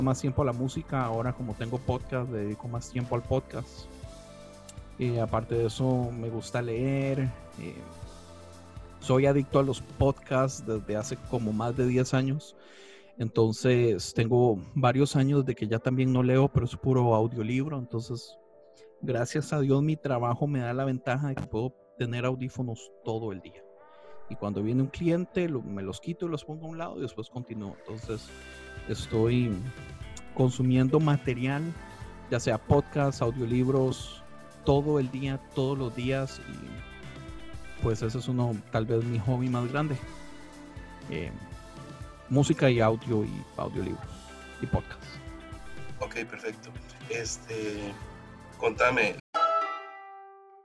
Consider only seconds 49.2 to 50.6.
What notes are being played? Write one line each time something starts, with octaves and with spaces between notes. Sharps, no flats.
G#4 E5 E6
G4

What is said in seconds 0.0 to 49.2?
más tiempo a la música, ahora como tengo podcast, le dedico más tiempo al podcast. Eh, aparte de eso, me gusta leer. Eh, soy adicto a los podcasts desde hace como más de 10 años. Entonces, tengo varios años de que ya también no leo, pero es puro audiolibro. Entonces, gracias a Dios, mi trabajo me da la ventaja de que puedo tener audífonos todo el día. Y cuando viene un cliente, me los quito y los pongo a un lado y después continúo. Entonces, estoy consumiendo material, ya sea podcasts, audiolibros, todo el día, todos los días y pues ese es uno, tal vez mi hobby más grande. Eh, música y audio y audiolibros y podcast. Ok, perfecto. Este, contame,